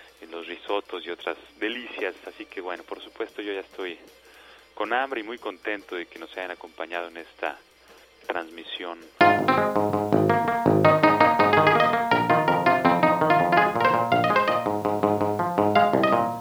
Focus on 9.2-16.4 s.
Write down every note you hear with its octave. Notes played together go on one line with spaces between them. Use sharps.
G#2 F4
G#1
C4
G#3
G#2
G#2
G#1
A#3
A#3
G#1
D#3 D#4
G#2 D#4
A#3 D#4
G#2 D#4
G#4
D#3
G#4
A#3 D#5
A#3
A#1 A#4
D#3 F4
F2 A#4
C3 F4
F2 C4
F2 D#4
D#3
F4
F2
F4
G#3 G#4
A#2 A#4
C5
A#2
A#1 F5
D#5
G#3
C5
A#2 D#5
G#2
G#2
G#2
G#2
F3
G#2
G#3 F5
C2
D#5
A#2